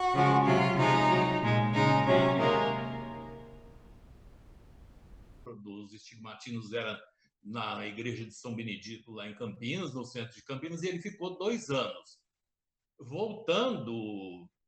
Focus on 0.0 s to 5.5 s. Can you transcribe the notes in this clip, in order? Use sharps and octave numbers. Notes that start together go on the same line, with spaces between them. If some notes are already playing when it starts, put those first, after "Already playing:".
Already playing: F#4
C#3 F3 G#3
C3 F#3 F4
C3 F3 G#3 D#4
C3 F#3
A#2 G#3
C#3 G#3 D#4
C3 F#3 C#4
C3 D#3 G#3 A#3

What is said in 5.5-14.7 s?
dos estigmatinos era na igreja de São Benedito, lá em Campinas, no centro de Campinas, e ele ficou dois anos. Voltando,